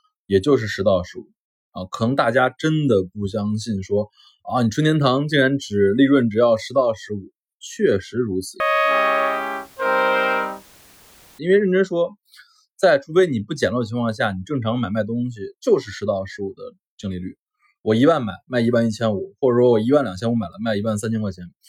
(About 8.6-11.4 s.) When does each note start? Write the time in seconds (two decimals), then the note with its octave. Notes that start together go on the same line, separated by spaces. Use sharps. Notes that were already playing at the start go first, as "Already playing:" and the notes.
Already playing: C#5 D#5
8.87 G#3 C#4 E4 G4
9.79 G3 C4 D#4 A#4 C5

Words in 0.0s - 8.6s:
也就是十到十五啊。可能大家真的不相信，说啊，你春天堂竟然只利润只要十到十五，确实如此。